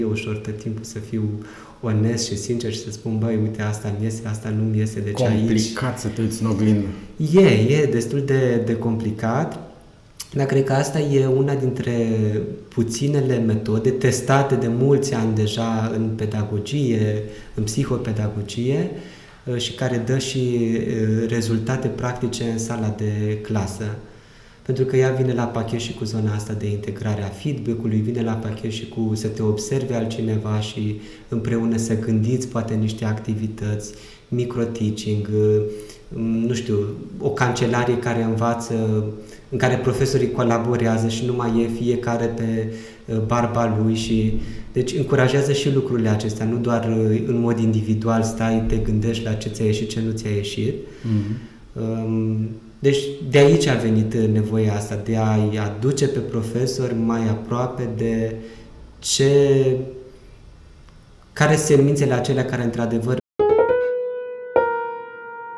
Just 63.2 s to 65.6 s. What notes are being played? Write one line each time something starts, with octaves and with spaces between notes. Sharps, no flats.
G#4
A4
A#4
B4
A#4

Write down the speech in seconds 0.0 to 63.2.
e ușor tot timpul să fiu onest și sincer și să spun, băi, uite, asta mi iese, asta nu mi iese, deci Complicat aici... Complicat să te uiți în oglindă. E, e destul de, de complicat, dar cred că asta e una dintre puținele metode testate de mulți ani deja în pedagogie, în psihopedagogie uh, și care dă și uh, rezultate practice în sala de clasă. Pentru că ea vine la pachet și cu zona asta de integrare a feedback-ului, vine la pachet și cu să te observe altcineva și împreună să gândiți poate niște activități, micro-teaching, nu știu, o cancelarie care învață, în care profesorii colaborează și nu mai e fiecare pe uh, barba lui și deci încurajează și lucrurile acestea, nu doar uh, în mod individual stai, te gândești la ce ți-a ieșit, ce nu ți-a ieșit. Mm-hmm. Um, deci de aici a venit nevoia asta, de a-i aduce pe profesori mai aproape de ce care sunt semințele acelea care într-adevăr